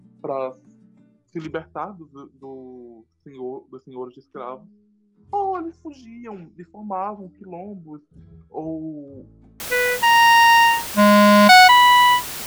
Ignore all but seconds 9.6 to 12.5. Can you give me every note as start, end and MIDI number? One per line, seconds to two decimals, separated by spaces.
9.71 9.94 71
10.03 10.79 82
10.97 11.46 56
11.49 11.67 78
11.69 12.16 83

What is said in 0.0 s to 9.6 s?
para se libertar do, do senhor, dos senhores de escravos. Ou eles fugiam e formavam quilombos, ou